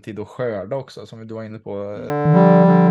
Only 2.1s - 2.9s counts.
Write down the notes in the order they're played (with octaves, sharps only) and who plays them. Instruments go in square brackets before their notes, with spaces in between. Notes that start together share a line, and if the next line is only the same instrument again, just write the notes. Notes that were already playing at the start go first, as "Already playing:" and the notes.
Already playing: [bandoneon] D3
[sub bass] D#3
[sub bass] F3 [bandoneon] G3
[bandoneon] D3